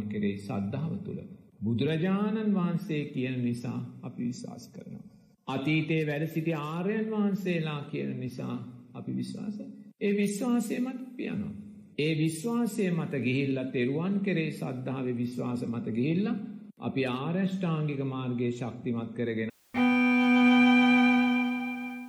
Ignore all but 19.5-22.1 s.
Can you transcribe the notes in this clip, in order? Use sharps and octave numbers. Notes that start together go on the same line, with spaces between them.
B3 G5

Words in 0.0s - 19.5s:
කෙරෙහි සද්ධාව තුළ. බුදුරජාණන් වහන්සේ කියන නිසා අපි විශ්වාස කරනවා. අතීතයේ වැඩ සිටි ආර්යයන් වහන්සේලා කියන නිසා අපි විශ්වාස. ඒ විශ්වාසය මත පියනවා. ඒ විශ්වාසය මත ගිහිල්ලා තෙරුවන් කෙරේ සද්ධාවේ විශ්වාස මත ගිහිල්ලා අපි ආරෂ්ඨාංගික මාර්ගයේ ශක්තිමත් කරගෙන